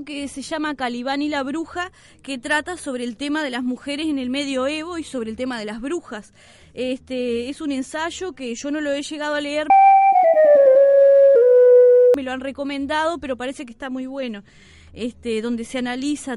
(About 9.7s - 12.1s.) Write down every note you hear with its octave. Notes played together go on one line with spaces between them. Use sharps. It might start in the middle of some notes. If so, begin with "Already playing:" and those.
Already playing: G5
F#5
E5
D#5
D5
C#5
C5
C#5
A#4
B4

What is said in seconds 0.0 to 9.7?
que se llama Calibán y la bruja que trata sobre el tema de las mujeres en el medioevo y sobre el tema de las brujas. Este es un ensayo que yo no lo he llegado a leer,